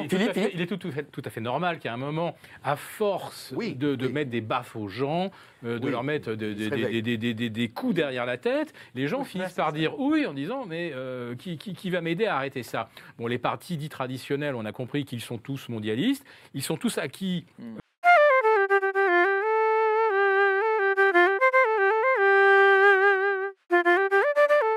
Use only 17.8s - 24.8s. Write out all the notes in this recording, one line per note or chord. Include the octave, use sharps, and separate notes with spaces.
F5
D5
C5
A4
G4
G4
G4
G4
F4
G4
A4
G4
A4
G4
G4
F4
G4
C5
C5
A4
G4
A4
C5
G4
F4
F4
G4
G4
D5
D5
D5
A4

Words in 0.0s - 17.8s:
fait- Philippe. il est tout, tout fait- tout à fait normal qu'à un moment, à force Oui, de, de oui. mettre des baffes aux gens, euh, de Oui, leur mettre des, des- des- des- des coups derrière la tête, les gens finissent c'est par dire oui en disant mais euh, qui, qui- qui va m'aider à arrêter ça? Bon, les partis dits traditionnels, on a compris qu'ils sont tous mondialistes, ils sont tous acquis Hmm.